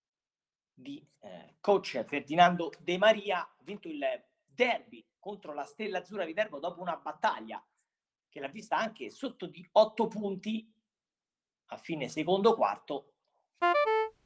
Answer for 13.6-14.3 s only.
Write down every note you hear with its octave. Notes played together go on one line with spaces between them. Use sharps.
F4
D5
A4